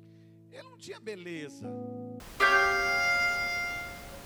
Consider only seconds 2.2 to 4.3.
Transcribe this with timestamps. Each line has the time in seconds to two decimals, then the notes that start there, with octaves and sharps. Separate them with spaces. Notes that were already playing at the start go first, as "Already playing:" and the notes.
2.40 G4 C#5 F5 G6